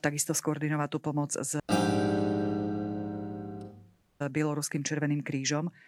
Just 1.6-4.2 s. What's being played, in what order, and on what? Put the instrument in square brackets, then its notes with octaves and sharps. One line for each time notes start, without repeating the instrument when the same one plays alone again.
[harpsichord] A#1 G#2 G3 G#5 D6